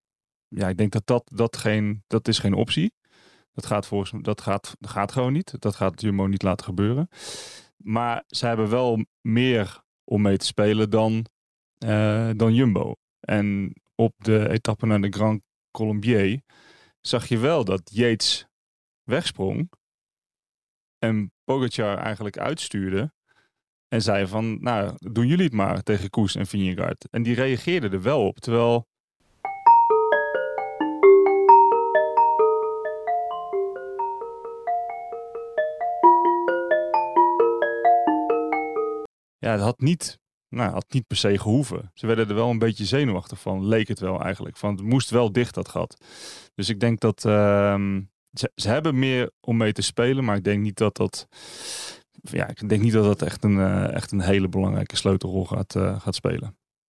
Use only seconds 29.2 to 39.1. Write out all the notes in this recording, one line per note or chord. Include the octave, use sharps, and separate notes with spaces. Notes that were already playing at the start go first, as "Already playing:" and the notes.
G5
A#5
A4
D5
C5
G5
D#4
G4
G5
A#5
A#4
D#5
A#5
A4
A4
D#5
F5
C6
G4
C5
A#5
A#4
A#4
F5
G5
A#4
A#4
D#5
F5
F4
F4
C5
D#5
A5
F4
A#4
D5
F5
D#4
A#4
G5
A4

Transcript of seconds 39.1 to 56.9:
ja, het had niet, nou, had niet per se gehoeven. Ze werden er wel een beetje zenuwachtig van, leek het wel eigenlijk. Van, het moest wel dicht, dat gat. Dus ik denk dat, ehm, ze, ze hebben meer om mee te spelen. Maar ik denk niet dat dat, ja, ik denk niet dat dat echt een, eh, echt een hele belangrijke sleutelrol gaat, eh, gaat spelen.